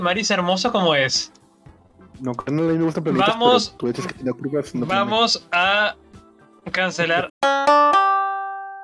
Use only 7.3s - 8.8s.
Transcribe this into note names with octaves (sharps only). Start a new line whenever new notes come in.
C#4
D4
G4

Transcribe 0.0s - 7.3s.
Mari es hermosa como es. No, mí me gusta planita. Vamos, tú que tiene curvas, vamos a cancelar